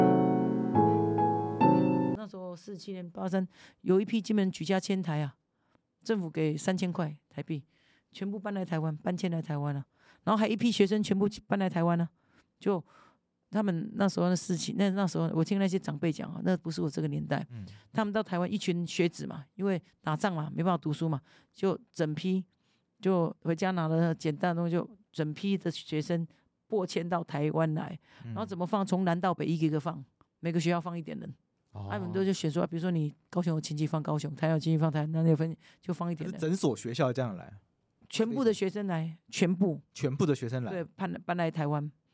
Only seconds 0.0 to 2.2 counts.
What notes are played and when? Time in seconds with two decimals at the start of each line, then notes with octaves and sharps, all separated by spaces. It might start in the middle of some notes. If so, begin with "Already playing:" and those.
Already playing: C3 D#3 F#3 A3 F#5
0.74 A2 E3 G#3 G#5
1.18 G#5
1.61 C3 D#3 F#3 A5